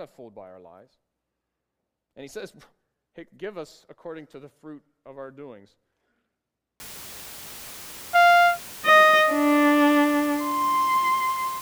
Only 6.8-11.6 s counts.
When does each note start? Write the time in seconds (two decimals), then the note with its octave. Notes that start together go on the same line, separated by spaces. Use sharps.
8.14 F5
8.85 D#5
9.32 D4
10.43 C6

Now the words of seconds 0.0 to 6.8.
not fooled by our lies. And he says, Give us according to the fruit of our doings.